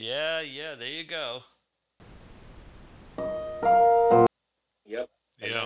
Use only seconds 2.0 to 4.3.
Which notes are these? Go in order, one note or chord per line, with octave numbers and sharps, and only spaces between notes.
D#5
A#4 F5
A#2 C5 F#5